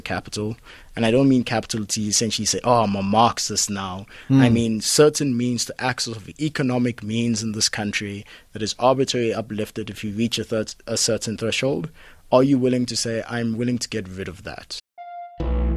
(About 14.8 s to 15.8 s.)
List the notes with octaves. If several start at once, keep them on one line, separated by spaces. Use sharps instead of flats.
F5
B1 E3 A3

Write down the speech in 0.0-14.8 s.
capital, and I don't mean capital to essentially say, oh, I'm a Marxist now. I Mm. mean certain means to access of economic means in this country that is arbitrarily uplifted if you reach a, thir- a certain threshold. Are you willing to say, I'm willing to get rid of that